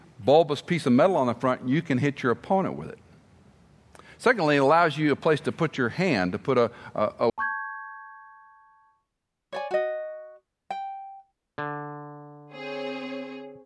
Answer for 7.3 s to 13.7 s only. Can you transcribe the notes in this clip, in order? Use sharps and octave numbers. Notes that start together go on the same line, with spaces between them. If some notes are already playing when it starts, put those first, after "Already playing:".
A5 C#6 G6 G#6
C#5 D5 G#5
F#4 D#5
G5
D3
C4 G#4 C#5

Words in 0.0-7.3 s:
bulbous piece of metal on the front, you can hit your opponent with it. Secondly, it allows you a place to put your hand, to put a, a, a